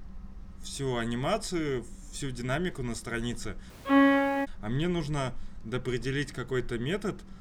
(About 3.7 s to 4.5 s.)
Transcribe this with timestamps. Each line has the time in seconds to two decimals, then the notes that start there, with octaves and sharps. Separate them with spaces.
3.86 C#4